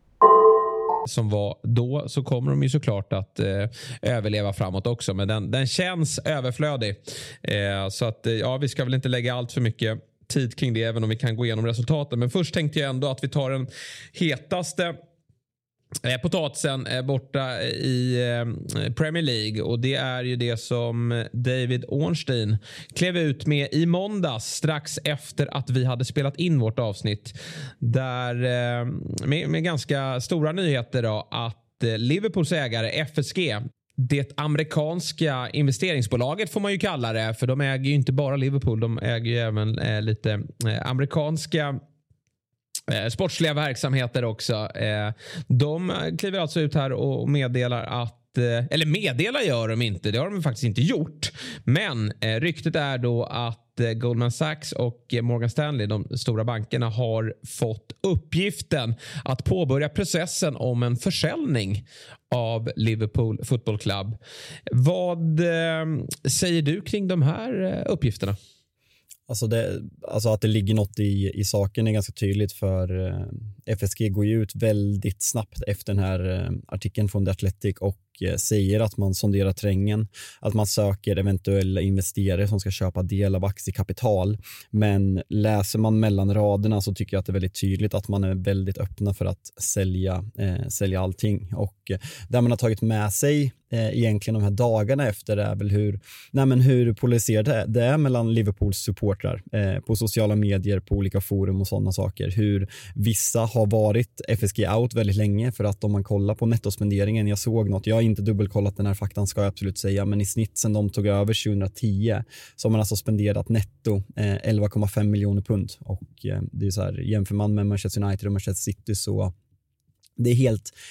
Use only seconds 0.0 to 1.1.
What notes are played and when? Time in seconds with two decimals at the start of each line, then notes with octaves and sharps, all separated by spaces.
0.22 F#4 A4 E5 G5 C6
0.89 F#5 A5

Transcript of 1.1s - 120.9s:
som var då så kommer de ju såklart att eh, överleva framåt också. Men den, den känns överflödig. Eh, så att eh, ja, vi ska väl inte lägga allt för mycket tid kring det även om vi kan gå igenom resultaten. Men först tänkte jag ändå att vi tar den hetaste Eh, potatisen borta i eh, Premier League och det är ju det som David Ornstein klev ut med i måndags strax efter att vi hade spelat in vårt avsnitt. Där eh, med, med ganska stora nyheter då att eh, Liverpools ägare FSG det amerikanska investeringsbolaget får man ju kalla det för de äger ju inte bara Liverpool de äger ju även eh, lite eh, amerikanska Eh, sportsliga verksamheter också. Eh, de kliver alltså ut här och meddelar att eh, eller meddela gör de inte, det har de faktiskt inte gjort. Men eh, ryktet är då att eh, Goldman Sachs och Morgan Stanley, de stora bankerna, har fått uppgiften att påbörja processen om en försäljning av Liverpool Football Club. Vad eh, säger du kring de här eh, uppgifterna? Alltså, det, alltså att det ligger något i, i saken är ganska tydligt för eh, FSG går ju ut väldigt snabbt efter den här eh, artikeln från The Athletic och eh, säger att man sonderar trängen, att man söker eventuella investerare som ska köpa del av aktiekapital. Men läser man mellan raderna så tycker jag att det är väldigt tydligt att man är väldigt öppna för att sälja, eh, sälja allting. Och eh, det där man har tagit med sig eh, egentligen de här dagarna efter är väl hur, nej men hur polariserat det är mellan Liverpools supportrar eh, på sociala medier, på olika forum och sådana saker. Hur vissa har varit FSG out väldigt länge för att om man kollar på nettospenderingen, jag såg något, jag har inte dubbelkollat den här faktan ska jag absolut säga, men i snitt sen de tog över 2010 så har man alltså spenderat netto eh, 11,5 miljoner pund. Och eh, det är så här, jämför man med Manchester United och Manchester City så det är helt,